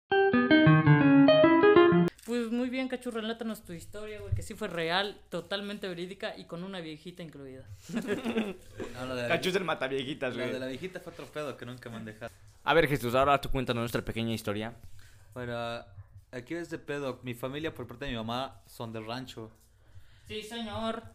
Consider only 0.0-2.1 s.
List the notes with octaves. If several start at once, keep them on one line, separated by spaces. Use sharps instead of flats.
G4
B3
D#4
D#3
D3
C#4
D#5
E4
G#4
F4
F3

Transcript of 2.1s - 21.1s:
Pues muy bien, Cachu, relátanos tu historia, güey, que sí fue real, totalmente verídica y con una viejita incluida. No, lo de la, Cachus del mataviejitas, lo de la güey. viejita fue otro pedo que nunca me han dejado. A ver, Jesús, ahora tú cuéntanos nuestra pequeña historia. Bueno, aquí es de pedo. Mi familia por parte de mi mamá son del rancho. Sí, señor,